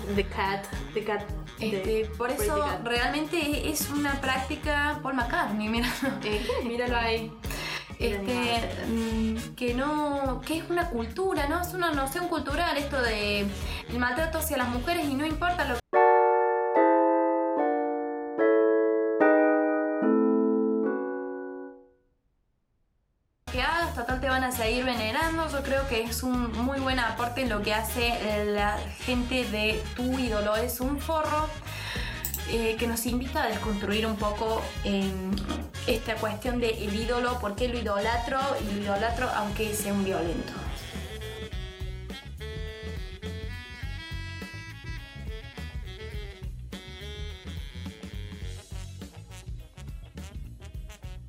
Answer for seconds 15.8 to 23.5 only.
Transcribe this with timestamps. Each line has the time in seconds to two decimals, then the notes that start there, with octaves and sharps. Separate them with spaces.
15.93 F#4 A#4 D5 F#5 A5
16.75 E4 G#4 C5 E5 A5
17.57 D4 F4 A#4 D5 F#5
18.38 E4 A4 C#5 E5
19.20 D#4 G#4 B4 D#5 G5
20.02 A3 C4 E4 A4
20.83 C#4 F#4 B4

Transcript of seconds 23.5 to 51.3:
que hagas, total te van a seguir venerando. Yo creo que es un muy buen aporte lo que hace la gente de tu ídolo. Es un forro eh, que nos invita a desconstruir un poco eh, esta cuestión de el ídolo, por qué lo idolatro y lo idolatro aunque sea un violento.